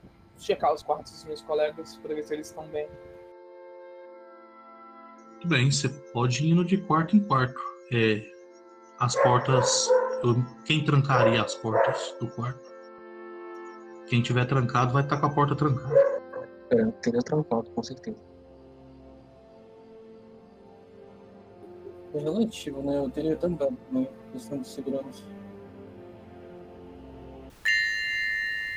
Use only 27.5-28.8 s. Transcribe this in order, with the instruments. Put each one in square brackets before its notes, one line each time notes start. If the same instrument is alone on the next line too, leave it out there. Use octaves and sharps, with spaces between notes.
[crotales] A6 A#6 C7 F7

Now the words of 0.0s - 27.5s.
checar os quartos dos meus colegas para ver se eles estão bem. Tudo bem, você pode ir indo de quarto em quarto. É, as portas. eu- quem trancaria as portas do quarto? Quem tiver trancado vai estar com a porta trancada. É, eu teria trancado, com certeza. É relativo, né? Eu teria também, né? Questão de segurança.